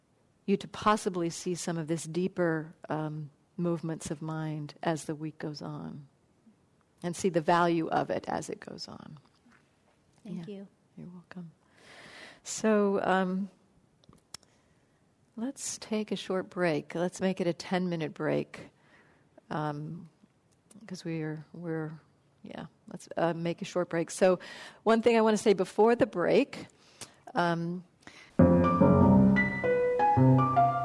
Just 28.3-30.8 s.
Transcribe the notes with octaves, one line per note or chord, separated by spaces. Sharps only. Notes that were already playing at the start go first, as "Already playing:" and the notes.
F2
D6
F#1
C2
B6
B4
G#5
C3
D6
F5